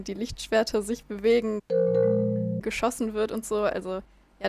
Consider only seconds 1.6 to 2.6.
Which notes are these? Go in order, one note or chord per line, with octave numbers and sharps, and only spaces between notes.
F3 A#4 C5
A#2
A#4 C5
G#3
A#2
F3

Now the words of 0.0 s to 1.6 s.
die Lichtschwerter sich bewegen,